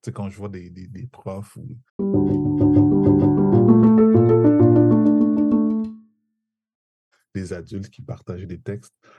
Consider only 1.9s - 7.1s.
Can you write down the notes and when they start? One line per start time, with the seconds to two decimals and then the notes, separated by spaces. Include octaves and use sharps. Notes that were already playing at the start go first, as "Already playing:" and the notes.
1.99 G3
2.14 D2
2.29 D2
2.45 D3
2.61 D2
2.76 D2
2.91 G3
3.06 D2
3.22 D2
3.37 G3
3.52 A#2
3.68 A3
3.83 A3
3.98 A4
4.14 A#2
4.29 A4
4.44 D4
4.59 A#2
4.75 D4
4.91 A3
5.05 D4
5.20 A3
5.37 D4
5.51 A3